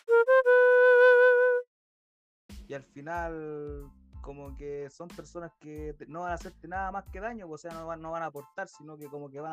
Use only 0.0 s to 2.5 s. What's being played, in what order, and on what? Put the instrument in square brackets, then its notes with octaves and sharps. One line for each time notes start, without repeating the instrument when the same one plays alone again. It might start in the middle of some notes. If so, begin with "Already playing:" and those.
[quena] A#4
C5
B4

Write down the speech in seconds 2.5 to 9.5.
y al final como que son personas que no van a hacerte nada más que daño, pues, o sea, no van, no van a aportar, sino que como que van